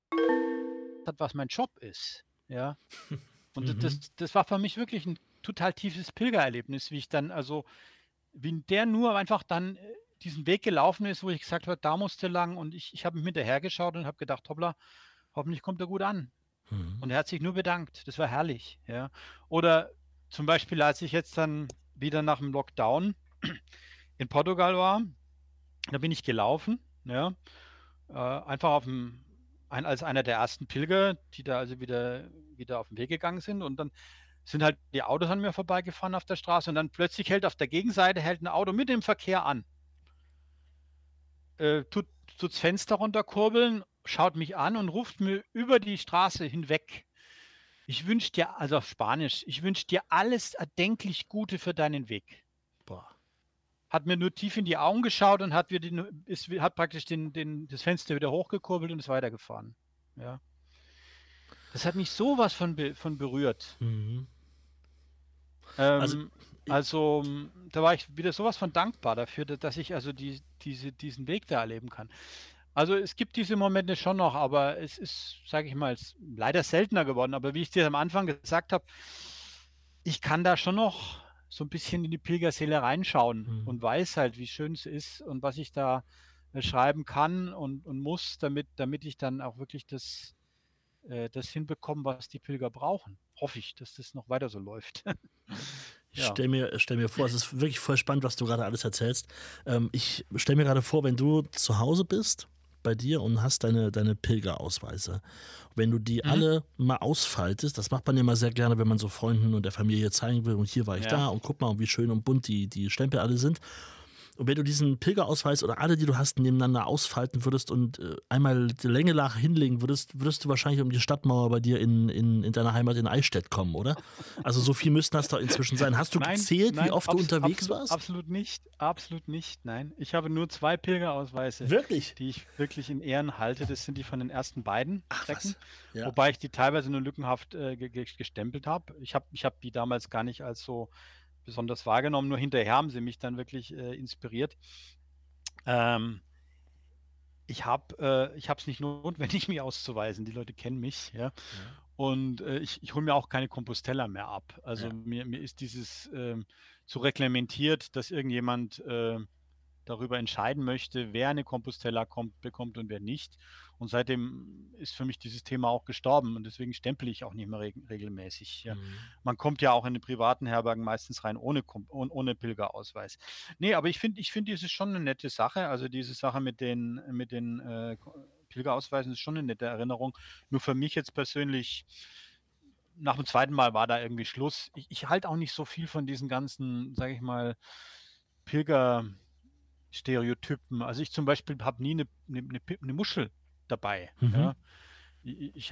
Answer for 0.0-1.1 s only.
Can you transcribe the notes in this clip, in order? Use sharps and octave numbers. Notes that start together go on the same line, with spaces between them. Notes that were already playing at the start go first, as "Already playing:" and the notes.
E4
A#4
B4
C4